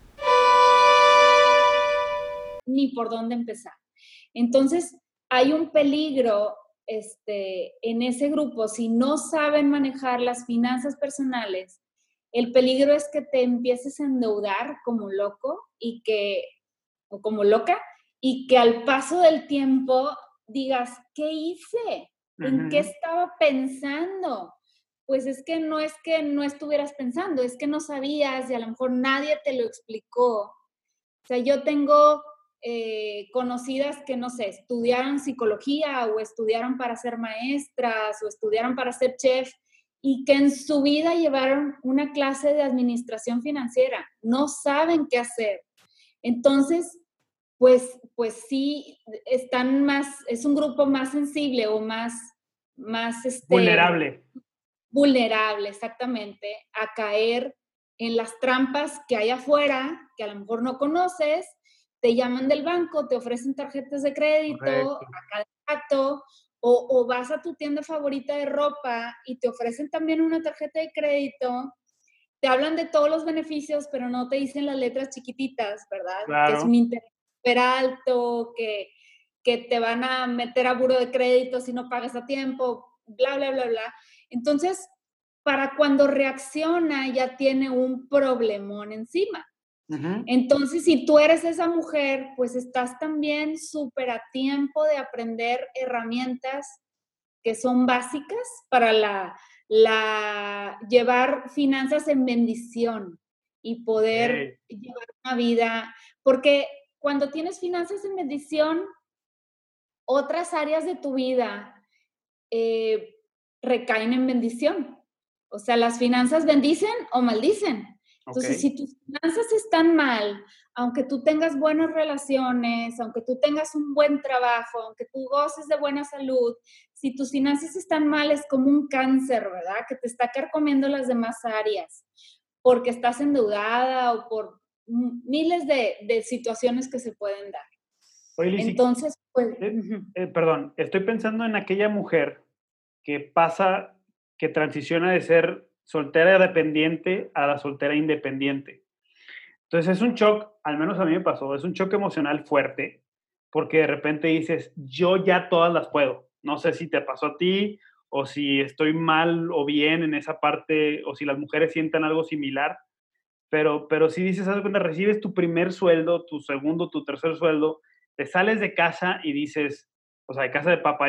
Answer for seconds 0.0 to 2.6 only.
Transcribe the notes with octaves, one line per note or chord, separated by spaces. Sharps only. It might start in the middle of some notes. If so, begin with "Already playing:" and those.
B4 D5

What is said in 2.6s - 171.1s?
ni por dónde empezar. Entonces, hay un peligro este, en ese grupo. Si no saben manejar las finanzas personales, el peligro es que te empieces a endeudar como loco y que, o como loca, y que al paso del tiempo digas, ¿qué hice? ¿En qué estaba pensando? Pues es que no es que no estuvieras pensando, es que no sabías y a lo mejor nadie te lo explicó. O sea, yo tengo eh, conocidas que, no sé, estudiaron psicología o estudiaron para ser maestras o estudiaron para ser chef y que en su vida llevaron una clase de administración financiera. No saben qué hacer. Entonces, pues, pues sí están más, es un grupo más sensible o más, más este, vulnerable. Vulnerable, exactamente, a caer en las trampas que hay afuera, que a lo mejor no conoces, te llaman del banco, te ofrecen tarjetas de crédito a cada rato, o, o, vas a tu tienda favorita de ropa y te ofrecen también una tarjeta de crédito, te hablan de todos los beneficios, pero no te dicen las letras chiquititas, ¿verdad? Que es un interés alto, que, que te van a meter a buro de crédito si no pagas a tiempo, bla, bla, bla, bla. Entonces, para cuando reacciona ya tiene un problemón encima. Entonces, si tú eres esa mujer, pues estás también súper a tiempo de aprender herramientas que son básicas para la, la llevar finanzas en bendición y poder llevar una vida, porque cuando tienes finanzas en bendición, otras áreas de tu vida eh, recaen en bendición. O sea, las finanzas bendicen o maldicen. Entonces, si tus finanzas están mal, aunque tú tengas buenas relaciones, aunque tú tengas un buen trabajo, aunque tú goces de buena salud, si tus finanzas están mal es como un cáncer, ¿verdad? Que te está carcomiendo las demás áreas, porque estás endeudada o por miles de, situaciones que se pueden dar. Entonces, pues... Eh, eh, perdón, estoy pensando en aquella mujer que pasa, que transiciona de ser soltera dependiente a la soltera independiente. Entonces es un shock, al menos a mí me pasó, es un choque emocional fuerte, porque de repente dices, yo ya todas las puedo. No sé si te pasó a ti o si estoy mal o bien en esa parte, o si las mujeres sientan algo similar, pero, pero si dices, ¿sabes cuando recibes tu primer sueldo, tu segundo, tu tercer sueldo, te sales de casa y dices, o sea, de casa de papá